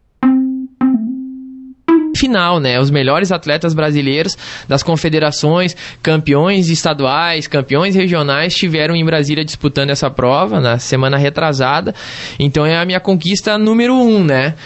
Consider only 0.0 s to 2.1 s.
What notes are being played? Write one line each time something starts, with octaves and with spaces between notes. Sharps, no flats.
C4
C4
A3
C4
E4
D#4